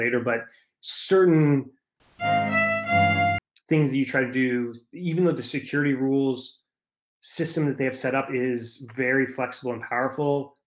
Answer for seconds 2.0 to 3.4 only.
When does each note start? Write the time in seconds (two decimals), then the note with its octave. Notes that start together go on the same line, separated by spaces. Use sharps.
2.20 G#2 D#3 G#3 C4 D#4 F5
2.54 E5
2.87 G2 E3 G#3 C#4 F5